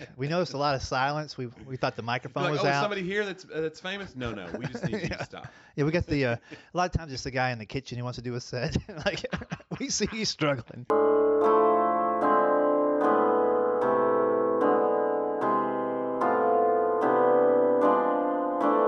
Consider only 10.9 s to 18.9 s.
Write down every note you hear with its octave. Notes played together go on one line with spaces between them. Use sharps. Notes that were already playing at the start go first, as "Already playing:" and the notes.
Already playing: A2 G#3 D4
F3 A3 E4
D3 G#3 C4
A2 E3 G#3 B3
C3 E3 A3 E4
D3 G#3 B3
C3 E3 G#3
A2 F3 B3 F4
C3 E3 B3 D4
F3 G#3 D4
E3 A3 D4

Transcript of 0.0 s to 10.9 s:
We noticed a lot of silence. We we thought the microphone Like, was oh, out. somebody here that's uh, that's famous? No, no. We just need you to stop. Yeah, we got the uh, a lot of times it's the guy in the kitchen who wants to do a set. like we see he's struggling.